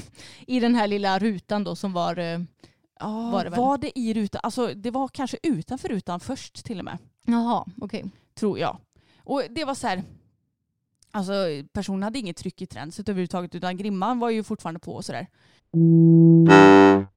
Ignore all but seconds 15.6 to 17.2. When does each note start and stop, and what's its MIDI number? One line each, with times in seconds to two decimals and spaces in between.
15.75 16.70 52
16.49 16.98 43